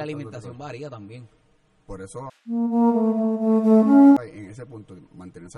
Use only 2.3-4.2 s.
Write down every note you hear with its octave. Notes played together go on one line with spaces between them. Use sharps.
A#3
A#3
A3
A3
A3
A3
C#4